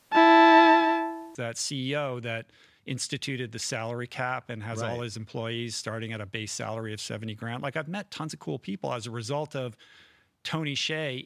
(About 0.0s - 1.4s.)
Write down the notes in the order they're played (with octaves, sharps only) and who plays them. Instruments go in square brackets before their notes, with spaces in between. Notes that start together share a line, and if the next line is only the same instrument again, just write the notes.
[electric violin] E4 A5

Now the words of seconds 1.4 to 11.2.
that CEO that instituted the salary cap and has right. all his employees starting at a base salary of 70 grand. Like I've met tons of cool people as a result of Tony Hsieh